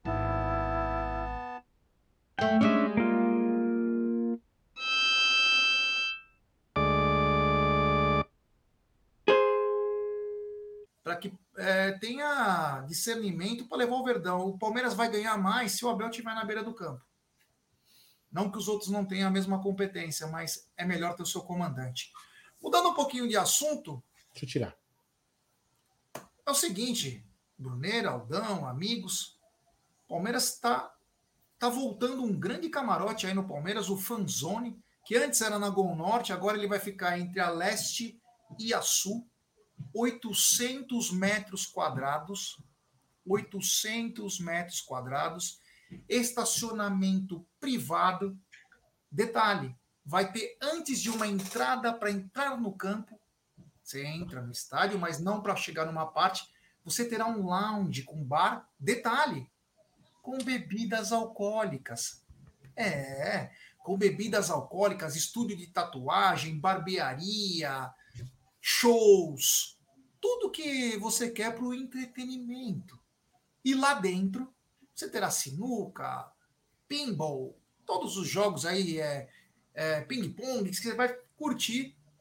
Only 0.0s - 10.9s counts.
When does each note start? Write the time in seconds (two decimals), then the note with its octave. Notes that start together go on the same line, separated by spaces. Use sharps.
0.05 G#1 B3 E4 A5
2.39 F#2 A3 G5
2.61 G3 G#3 C#4 D4 E5
2.97 A#3 F4
4.80 E6 G6
6.76 D2 G#3 D5 D6
9.28 G#4 C5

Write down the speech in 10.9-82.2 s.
para que é, tenha discernimento para levar o Verdão. O Palmeiras vai ganhar mais se o Abel estiver na beira do campo. Não que os outros não tenham a mesma competência, mas é melhor ter o seu comandante. Mudando um pouquinho de assunto. Deixa eu tirar. É o seguinte, Bruneira, Aldão, amigos, Palmeiras está tá voltando um grande camarote aí no Palmeiras, o Fanzone, que antes era na Gol Norte, agora ele vai ficar entre a Leste e a Sul, 800 metros quadrados, 800 metros quadrados, estacionamento privado. Detalhe, vai ter antes de uma entrada para entrar no campo, você entra no estádio, mas não para chegar numa parte. Você terá um lounge com bar, detalhe, com bebidas alcoólicas. É, com bebidas alcoólicas, estúdio de tatuagem, barbearia, shows, tudo que você quer para o entretenimento. E lá dentro você terá sinuca, pinball, todos os jogos aí, é, é ping-pong, que você vai curtir